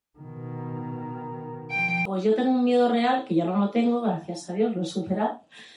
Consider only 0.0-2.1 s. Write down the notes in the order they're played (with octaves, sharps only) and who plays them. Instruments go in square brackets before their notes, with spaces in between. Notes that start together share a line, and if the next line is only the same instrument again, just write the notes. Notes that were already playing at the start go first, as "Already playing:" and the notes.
[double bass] B2 D#3
[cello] F3 G5